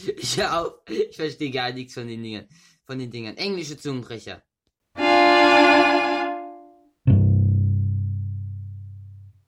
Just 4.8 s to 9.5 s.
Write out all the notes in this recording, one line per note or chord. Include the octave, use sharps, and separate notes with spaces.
D4 F4 F5 G#5
G2 C3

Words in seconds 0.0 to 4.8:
Ich, auch, ich verstehe gar nichts von den Dingen. Von den Dingern. Englische Zungenbrecher.